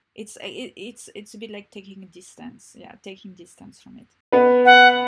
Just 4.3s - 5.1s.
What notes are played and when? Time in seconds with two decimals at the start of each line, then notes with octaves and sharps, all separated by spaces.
4.32 B3 B4
4.65 F#5